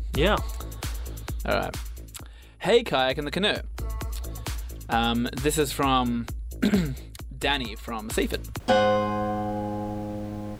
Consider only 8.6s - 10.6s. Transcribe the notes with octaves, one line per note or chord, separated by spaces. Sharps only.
G#2 G#4 C5 F#5 G#5